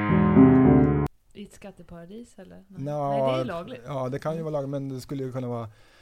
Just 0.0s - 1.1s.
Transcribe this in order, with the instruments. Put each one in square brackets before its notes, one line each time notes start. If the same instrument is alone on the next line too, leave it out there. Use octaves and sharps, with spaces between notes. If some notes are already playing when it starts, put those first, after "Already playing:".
Already playing: [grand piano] G#2 G#3
[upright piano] E1
C3
D2